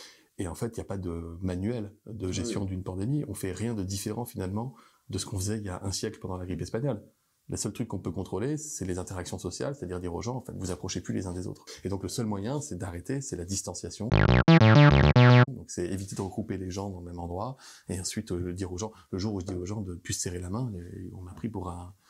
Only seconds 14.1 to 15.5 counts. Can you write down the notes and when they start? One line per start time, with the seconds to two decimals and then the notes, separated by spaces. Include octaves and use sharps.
14.12 G#1
14.28 B1
14.48 E3
14.61 A2
14.75 D3
14.91 C#2
15.03 D2
15.16 B2
15.30 B2